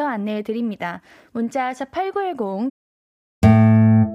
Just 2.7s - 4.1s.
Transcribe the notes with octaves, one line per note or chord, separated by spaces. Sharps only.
A2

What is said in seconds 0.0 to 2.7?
더 안내해 드립니다. 문자 샵8910